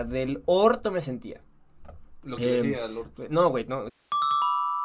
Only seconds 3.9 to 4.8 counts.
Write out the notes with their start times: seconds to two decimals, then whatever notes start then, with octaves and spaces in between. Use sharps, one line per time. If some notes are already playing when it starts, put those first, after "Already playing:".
4.12 D6
4.22 E6
4.31 D6
4.42 B5